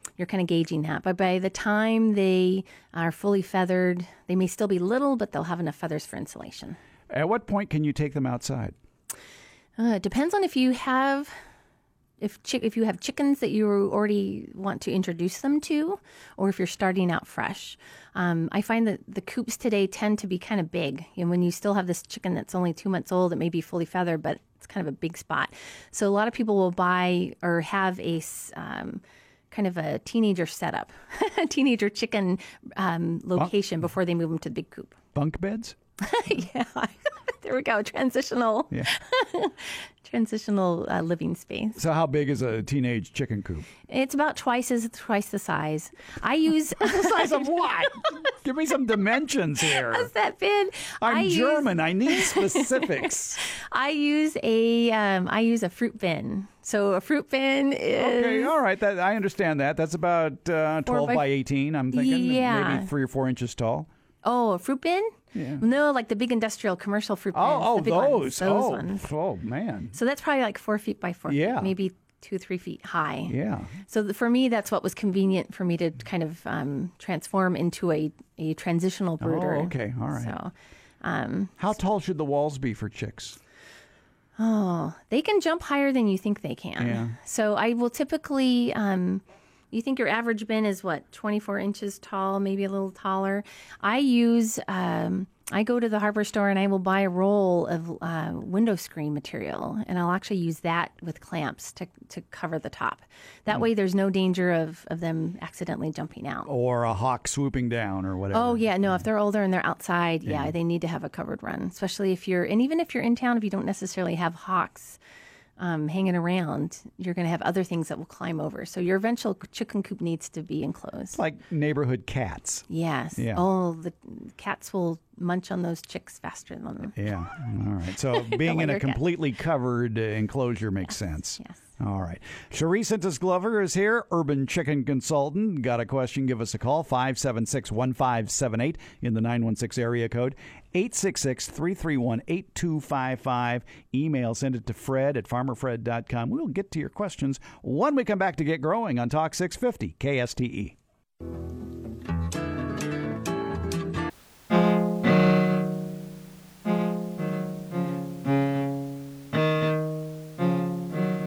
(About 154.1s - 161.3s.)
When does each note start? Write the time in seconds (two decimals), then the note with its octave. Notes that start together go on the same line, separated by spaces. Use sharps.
154.51 F3 G#3
155.04 D#3 F#3
156.65 F3 G#3
157.18 D#3 F#3
157.72 C#3 F3
158.25 C#3
159.33 D#3
160.38 C#3 F3
160.92 D#3 F#3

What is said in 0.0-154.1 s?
you're kind of gauging that. But by the time they are fully feathered, they may still be little, but they'll have enough feathers for insulation. At what point can you take them outside? Uh, it depends on if you have if chi- if you have chickens that you already want to introduce them to, or if you're starting out fresh. Um, I find that the coops today tend to be kind of big, and when you still have this chicken that's only two months old, it may be fully feathered, but it's kind of a big spot. So a lot of people will buy or have a um, kind of a teenager setup, a teenager chicken um, location before they move them to the big coop. Bunk beds? yeah, there we go. Transitional, Yeah. transitional uh, living space. So how big is a teenage chicken coop? It's about twice as twice the size. I use The size of what? Give me some dimensions here. that bin. I'm I use- German. I need specifics. I use a um, I use a fruit bin. So a fruit bin is Okay, all right. That I understand that. That's about uh, 12 by- by 18. I'm thinking Yeah. maybe three or four inches tall. oh a fruit bin. Yeah. No, like the big industrial commercial fruit bins. Oh, oh, the those. ones, those oh, ones. oh, man. So that's probably like four feet by four Yeah. feet, maybe two three feet high. Yeah. So th- for me, that's what was convenient for me to kind of um, transform into a, a transitional brooder. Oh, okay. All right. So um, How tall should the walls be for chicks? They can jump higher than you think they can. Yeah. So I will typically, um, you think your average bin is what, 24 inches tall, maybe a little taller. I use, um, I go to the hardware store and I will buy a roll of uh, window screen material, and I'll actually use that with clamps to, to cover the top. That way, there's no danger of, of them accidentally jumping out. Or a hawk swooping down or whatever? Oh yeah, no. If they're older and they're outside, yeah, they need to have a covered run. Especially if you're, and even if you're in town, if you don't necessarily have hawks um, hanging around, you're going to have other things that will climb over. So your eventual chicken coop needs to be enclosed. Like neighborhood cats. Yes. Yeah. Oh, the cats will munch on those chicks faster than them. Yeah. All right. So being in a your cat. completely covered enclosure makes sense. yes. All right. Cherise Sintas Glover is here, urban chicken consultant. Got a question? Give us a call, 576 1578 in the 916 area code, 866 331 8255. Email, send it to fred at farmerfred.com. We'll get to your questions when we come back to get growing on Talk 650 KSTE.